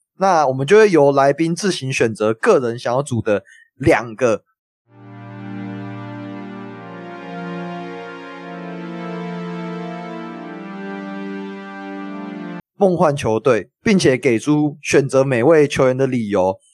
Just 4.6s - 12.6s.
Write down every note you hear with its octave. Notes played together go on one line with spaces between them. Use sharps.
A#2 G3 D4
F3 C#4 F4 A#4
F3 A#3 E4 A4
G3 D4 G4
F3 A3 D4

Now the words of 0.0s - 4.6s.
那我们就会由来宾自行选择个人想要组的两个